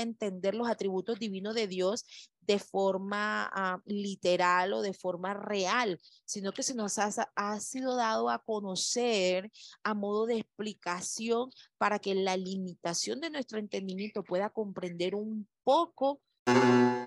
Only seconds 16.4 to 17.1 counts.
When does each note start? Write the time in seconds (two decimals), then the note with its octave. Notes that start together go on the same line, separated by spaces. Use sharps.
16.47 B2
16.54 C3
16.60 B2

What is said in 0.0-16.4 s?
entender los atributos divinos de Dios de forma ah, literal o de forma real, sino que se nos ha, ha sido dado a conocer a modo de explicación para que la limitación de nuestro entendimiento pueda comprender un poco